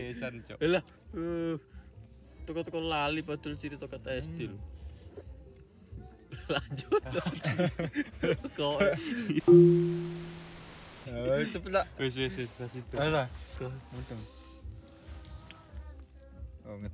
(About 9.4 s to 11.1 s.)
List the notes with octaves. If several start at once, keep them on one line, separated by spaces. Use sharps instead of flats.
E3 F4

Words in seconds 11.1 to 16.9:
cepet lah Wis wis wis tas itu. alah Oh, ngeten.